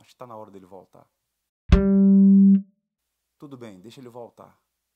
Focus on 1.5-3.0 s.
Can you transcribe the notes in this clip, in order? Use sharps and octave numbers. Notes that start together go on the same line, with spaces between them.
G3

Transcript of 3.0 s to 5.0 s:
Tudo bem, deixa ele voltar.